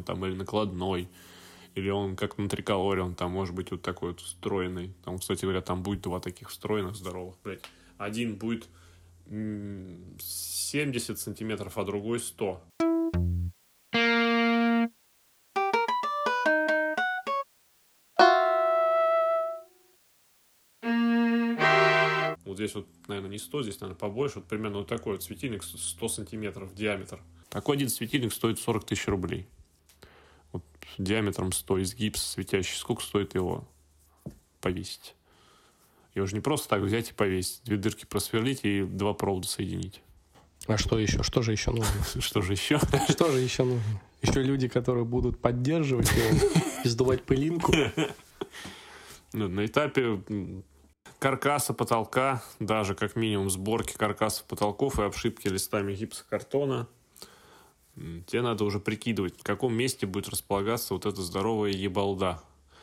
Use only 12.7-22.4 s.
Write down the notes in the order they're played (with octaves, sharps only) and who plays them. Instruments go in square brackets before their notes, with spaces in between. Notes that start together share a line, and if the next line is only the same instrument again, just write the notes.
[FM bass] E4
F2
[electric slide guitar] A#3
[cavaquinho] G4
A#4
B5
D5
B4
D#4
D#4
F#5
C#5
[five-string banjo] F4 F#4 [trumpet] E5
[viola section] A#3
D#3 F#4 G4 E5 C6